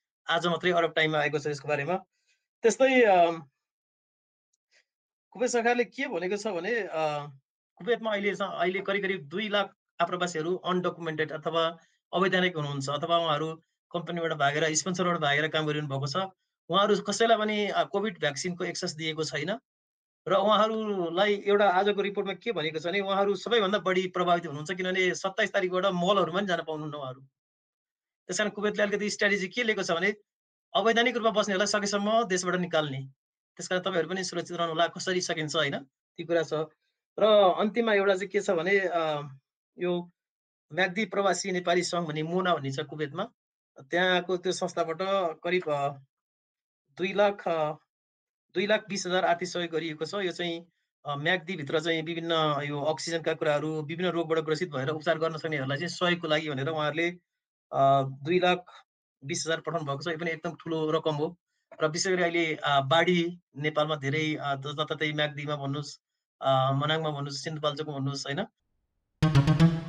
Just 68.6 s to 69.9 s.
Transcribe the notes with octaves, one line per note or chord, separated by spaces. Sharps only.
D#3
C#3
D#3
E3